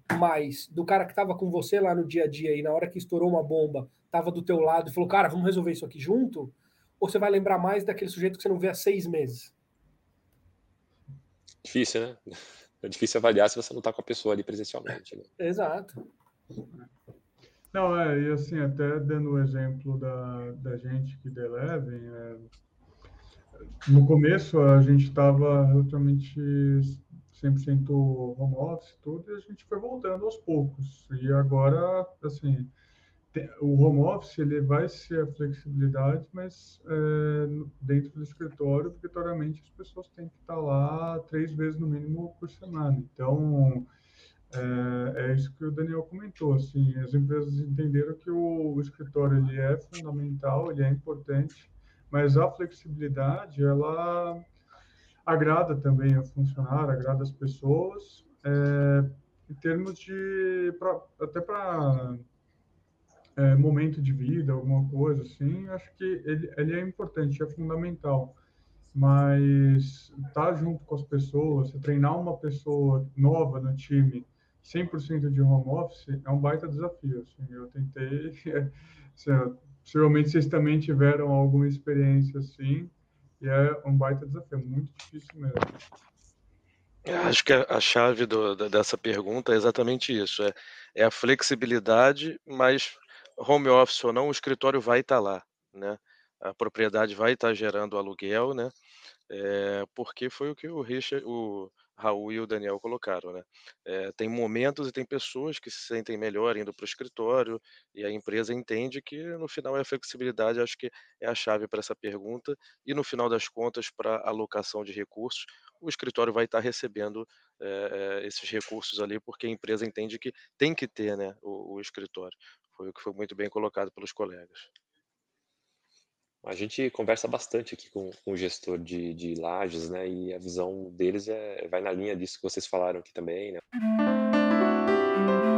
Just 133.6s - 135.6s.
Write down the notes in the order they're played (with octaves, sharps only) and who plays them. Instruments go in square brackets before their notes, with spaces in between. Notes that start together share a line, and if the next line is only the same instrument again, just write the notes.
[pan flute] B3
A3
[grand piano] D4
C4
D4
E4
F#4
G4
[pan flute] G3
[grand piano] C5
[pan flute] A3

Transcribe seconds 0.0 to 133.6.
mais do cara que estava com você lá no dia a dia e na hora que estourou uma bomba, estava do teu lado e falou, cara, vamos resolver isso aqui junto? Ou você vai lembrar mais daquele sujeito que você não vê há seis meses? Difícil, né? É difícil avaliar se você não está com a pessoa ali presencialmente. Né? Exato. Não, é, e assim, até dando o exemplo da, da gente que Eleven, é, no começo a gente estava relativamente 100% home office, tudo, e a gente foi voltando aos poucos. E agora, assim, o home office ele vai ser a flexibilidade, mas é, dentro do escritório, obrigatoriamente as pessoas têm que estar lá três vezes no mínimo por semana. Então, é, é isso que o Daniel comentou. Assim, as empresas entenderam que o, o escritório ele é fundamental, ele é importante, mas a flexibilidade ela agrada também a funcionário, agrada as pessoas, é, em termos de pra, até para é, momento de vida, alguma coisa assim, acho que ele, ele é importante, é fundamental. Mas estar tá junto com as pessoas, treinar uma pessoa nova no time, 100% de home office, é um baita desafio. Assim, eu tentei, assim, possivelmente vocês também tiveram alguma experiência assim, e é um baita desafio, é muito difícil mesmo. Acho que a chave do, dessa pergunta é exatamente isso: é, é a flexibilidade, mas home office ou não, o escritório vai estar lá, né? A propriedade vai estar gerando aluguel, né? É, porque foi o que o Richard, o Raul e o Daniel colocaram, né? É, tem momentos e tem pessoas que se sentem melhor indo para o escritório e a empresa entende que no final é a flexibilidade, acho que é a chave para essa pergunta e no final das contas para alocação de recursos, o escritório vai estar recebendo é, esses recursos ali porque a empresa entende que tem que ter, né, o, o escritório. Foi o que foi muito bem colocado pelos colegas. A gente conversa bastante aqui com, com o gestor de, de lajes, né? E a visão deles é, vai na linha disso que vocês falaram aqui também, né?